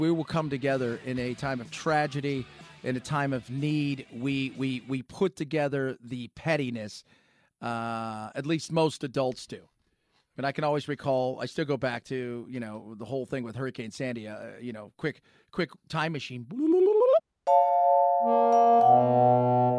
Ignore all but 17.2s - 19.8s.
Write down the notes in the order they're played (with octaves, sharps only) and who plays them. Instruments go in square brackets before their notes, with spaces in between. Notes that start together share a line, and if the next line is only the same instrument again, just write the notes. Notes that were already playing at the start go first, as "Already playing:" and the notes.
[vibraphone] C#5 F5 A5
[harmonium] A#3
[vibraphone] F5
[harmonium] B2 [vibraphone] F#5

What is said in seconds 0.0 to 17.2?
we will come together in a time of tragedy, in a time of need. We we we put together the pettiness. Uh, at least most adults do. And I can always recall. I still go back to you know the whole thing with Hurricane Sandy. Uh, you know, quick quick time machine,